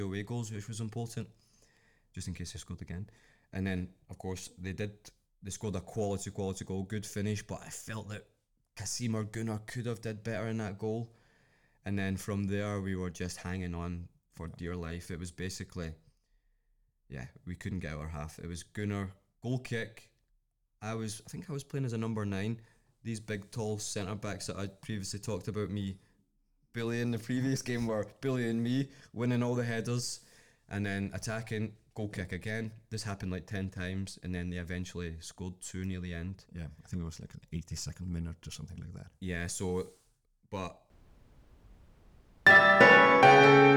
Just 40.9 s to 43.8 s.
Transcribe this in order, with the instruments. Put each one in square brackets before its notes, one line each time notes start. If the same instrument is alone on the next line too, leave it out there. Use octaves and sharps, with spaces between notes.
[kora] G3 E5 [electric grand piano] A6
[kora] C#4 B4 C#5
[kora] C#3 F#5 [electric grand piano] G5
[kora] A4